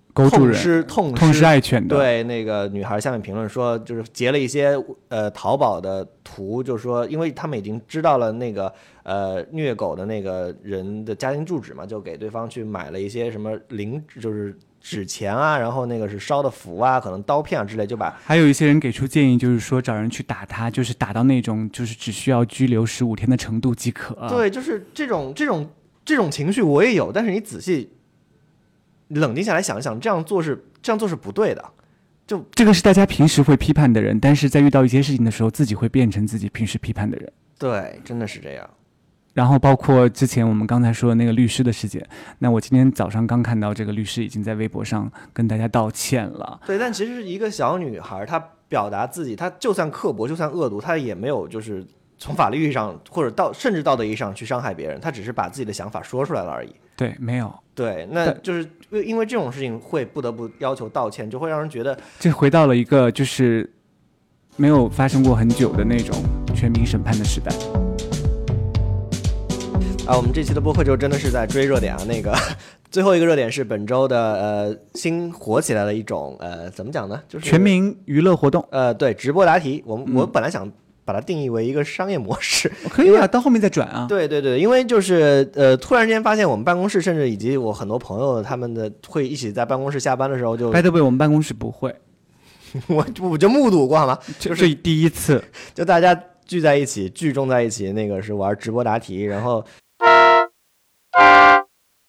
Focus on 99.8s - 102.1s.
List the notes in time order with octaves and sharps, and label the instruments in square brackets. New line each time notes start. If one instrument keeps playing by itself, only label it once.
[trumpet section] F4 A#4 E5
D4 G4 C5 F5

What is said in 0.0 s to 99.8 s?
痛失痛失爱犬的，对，那个女孩下面评论说，就是截了一些呃淘宝的图，就是说，因为他们已经知道了那个呃虐狗的那个人的家庭住址嘛，就给对方去买了一些什么零，就是纸钱啊，然后那个是烧的符啊，可能刀片啊之类，就把还有一些人给出建议，就是说找人去打他，就是打到那种就是只需要拘留十五天的程度即可。，对，就是这种这种这种情绪我也有，但是你仔细冷静下来想一想，这样做是这样做是不对的。就这个是大家平时会批判的人，但是在遇到一些事情的时候，自己会变成自己平时批判的人。对，真的是这样。然后包括之前我们刚才说的那个律师的事件，那我今天早上刚看到这个律师已经在微博上跟大家道歉了。对，但其实一个小女孩，她表达自己，她就算刻薄，就算恶毒，她也没有就是从法律意义上或者道甚至道德意义上去伤害别人，她只是把自己的想法说出来了而已。对，没有。对，那就是因因为这种事情会不得不要求道歉，就会让人觉得这回到了一个就是没有发生过很久的那种全民审判的时代。啊，我们这期的播客就真的是在追热点啊。那个最后一个热点是本周的呃新火起来的一种呃怎么讲呢？就是全民娱乐活动呃对直播答题。我们、嗯我本来想把它定义为一个商业模式，可以啊，到后面再转啊。对对对，因为就是呃突然间发现我们办公室，甚至以及我很多朋友他们的会一起在办公室下班的时候就 By the way，我们办公室不会，我我就目睹过好吗？就是第一次，就大家聚在一起，聚众在一起，那个是玩直播答题，然后